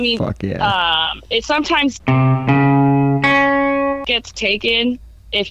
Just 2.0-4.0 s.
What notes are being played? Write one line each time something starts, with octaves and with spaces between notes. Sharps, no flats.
C3
C#3
C#4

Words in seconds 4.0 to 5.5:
gets taken if